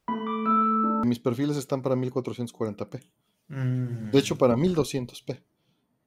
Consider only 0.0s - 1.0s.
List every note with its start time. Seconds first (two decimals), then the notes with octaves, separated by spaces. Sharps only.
0.08 A3 B5
0.27 D6
0.46 A3 E6
0.84 D4